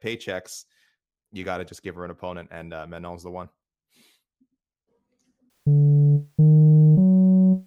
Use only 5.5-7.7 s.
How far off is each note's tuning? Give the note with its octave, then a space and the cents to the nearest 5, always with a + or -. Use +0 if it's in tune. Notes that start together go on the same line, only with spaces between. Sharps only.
D3 -20
D#3 -20
F#3 +20